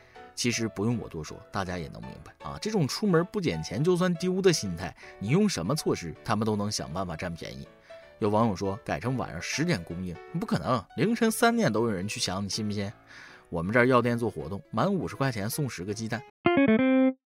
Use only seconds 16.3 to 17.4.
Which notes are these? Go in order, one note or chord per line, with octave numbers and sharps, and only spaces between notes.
F4
C#4
A3
C4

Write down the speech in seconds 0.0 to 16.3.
其实不用我多说，大家也能明白啊！这种出门不捡钱就算丢的心态，你用什么措施，他们都能想办法占便宜。有网友说改成晚上十点供应，不可能，凌晨三点都有人去抢，你信不信？我们这儿药店做活动，满五十块钱送十个鸡蛋。